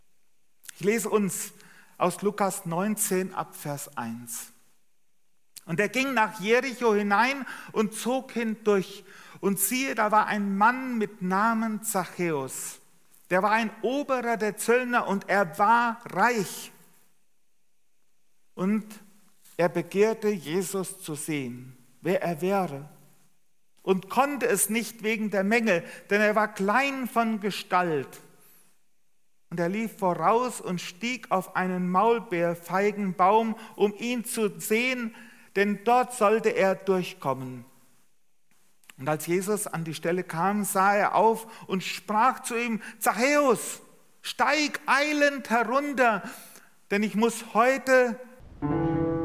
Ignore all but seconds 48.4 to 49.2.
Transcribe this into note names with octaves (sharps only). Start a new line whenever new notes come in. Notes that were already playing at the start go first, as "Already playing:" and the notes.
D3
E3
E3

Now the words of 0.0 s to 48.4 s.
Ich lese uns aus Lukas 19 ab Vers 1. Und er ging nach Jericho hinein und zog hindurch. Und siehe, da war ein Mann mit Namen Zachäus. Der war ein Oberer der Zöllner und er war reich. Und er begehrte Jesus zu sehen, wer er wäre. Und konnte es nicht wegen der Menge, denn er war klein von Gestalt. Und er lief voraus und stieg auf einen Maulbeerfeigenbaum, um ihn zu sehen, denn dort sollte er durchkommen. Und als Jesus an die Stelle kam, sah er auf und sprach zu ihm, Zachäus, steig eilend herunter, denn ich muss heute